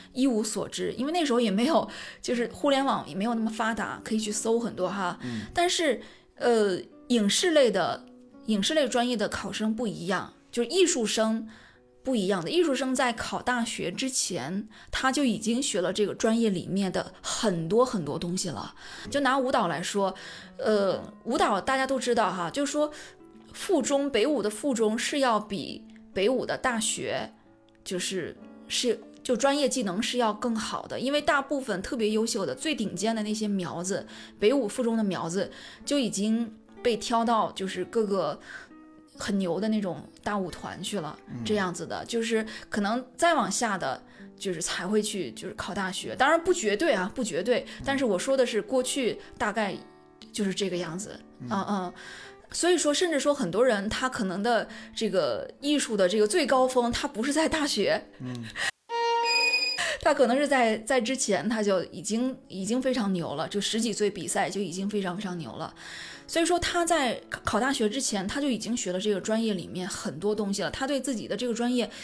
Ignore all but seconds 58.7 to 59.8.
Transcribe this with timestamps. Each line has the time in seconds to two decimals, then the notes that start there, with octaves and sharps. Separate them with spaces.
58.90 A#4
59.25 D#7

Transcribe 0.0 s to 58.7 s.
一无所知，因为那时候也没有，就是互联网也没有那么发达，可以去搜很多哈。但是。呃，影视类的影视类专业的考生不一样，就是艺术生不一样的。艺术生在考大学之前，他就已经学了这个专业里面的很多很多东西了。就拿舞蹈来说，呃，舞蹈大家都知道哈，就是说附中北舞的附中是要比北舞的大学，就是是。就专业技能是要更好的，因为大部分特别优秀的、最顶尖的那些苗子，北舞附中的苗子就已经被挑到就是各个很牛的那种大舞团去了。这样子的，就是可能再往下的，就是才会去就是考大学。当然不绝对啊，不绝对。但是我说的是过去大概就是这个样子。嗯嗯。所以说，甚至说很多人他可能的这个艺术的这个最高峰，他不是在大学，嗯，